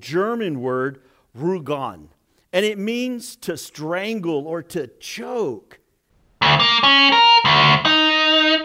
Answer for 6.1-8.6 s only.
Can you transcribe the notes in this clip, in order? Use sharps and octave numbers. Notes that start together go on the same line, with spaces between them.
D2
A#3
C#4
A#4
D2
D#4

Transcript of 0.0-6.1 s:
German word, rugon, and it means to strangle or to choke.